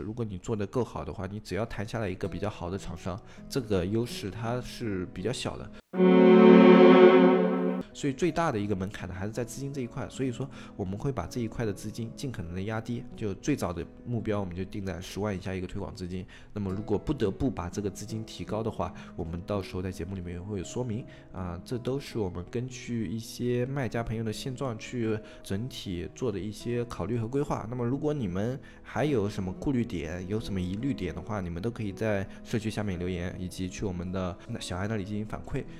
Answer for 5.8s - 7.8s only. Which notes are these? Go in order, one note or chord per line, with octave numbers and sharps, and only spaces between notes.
F#3 A3 C4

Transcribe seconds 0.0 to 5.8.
如果你做的够好的话，你只要谈下来一个比较好的厂商，这个优势它是比较小的。